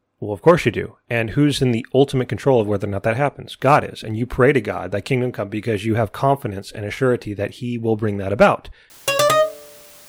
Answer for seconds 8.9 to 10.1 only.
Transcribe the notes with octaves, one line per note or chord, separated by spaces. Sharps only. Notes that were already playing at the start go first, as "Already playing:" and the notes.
C#5
D5
D#5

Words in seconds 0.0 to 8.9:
Well, of course you do. And who's in the ultimate control of whether or not that happens? God is. And you pray to God, thy kingdom come, because you have confidence and a surety that he will bring that about,